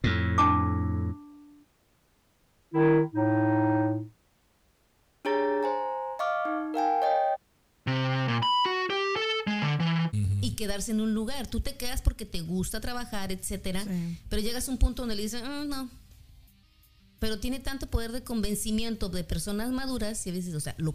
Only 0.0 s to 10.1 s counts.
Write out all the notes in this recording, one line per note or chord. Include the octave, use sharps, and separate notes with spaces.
F2 A2
D4 A5 D6
D#3 E4
A2 D#4
D4 G4 G#4 C#5 A#5 A6
C5 G#5 A#5
D#5 F5 C#6 D6 F6
D#4
A#4 F5 G5 G#5
C#5 D#5 G5
C3
A#2
B5
F#4
G4
A4
G#3
D3
E3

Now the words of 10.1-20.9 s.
Y quedarse en un lugar. Tú te quedas porque te gusta trabajar, etcétera. Sí. Pero llegas a un punto donde le dicen, "Ah, no. Pero tiene tanto poder de convencimiento de personas maduras y a veces, o sea, lo